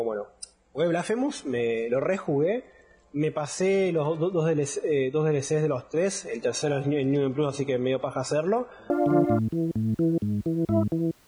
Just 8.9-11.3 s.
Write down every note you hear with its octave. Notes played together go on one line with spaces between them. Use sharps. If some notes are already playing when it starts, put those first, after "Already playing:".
Already playing: D4 F4
D3 F3
A2
E3
A2
E3
G#2
E3
G#2 E4
E3